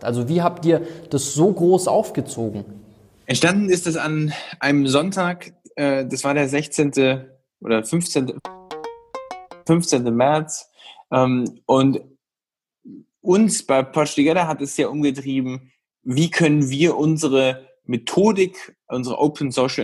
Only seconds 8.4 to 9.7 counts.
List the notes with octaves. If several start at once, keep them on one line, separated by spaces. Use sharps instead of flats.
F#3
D#3
A#4
C5
F#4
F3